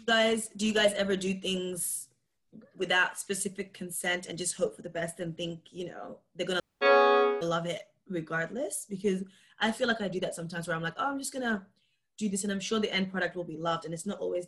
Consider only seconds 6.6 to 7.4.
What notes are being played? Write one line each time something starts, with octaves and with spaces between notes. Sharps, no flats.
B3 C#4 G#4